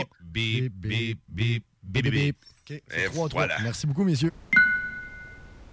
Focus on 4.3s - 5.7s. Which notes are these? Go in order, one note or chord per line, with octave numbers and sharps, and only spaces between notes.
F#6 C7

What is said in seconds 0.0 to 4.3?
bip, bip, bip, bip, bip. OK, Et. Merci beaucoup, messieurs.